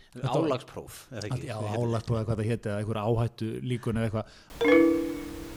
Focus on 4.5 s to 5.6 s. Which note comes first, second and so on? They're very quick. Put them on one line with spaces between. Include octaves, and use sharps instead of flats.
A#4 D4 B4 E4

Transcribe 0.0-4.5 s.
álagspróf eða já, álagt og hvað það héti eða einhver áhættu líkun eða eitthvað.